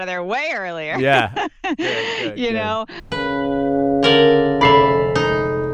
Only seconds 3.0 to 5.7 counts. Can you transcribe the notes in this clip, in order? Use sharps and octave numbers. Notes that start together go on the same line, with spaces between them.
C#3 B4
D3 A#4 D5
F1 D5 E5 B5 C7 F7
G#3 D#4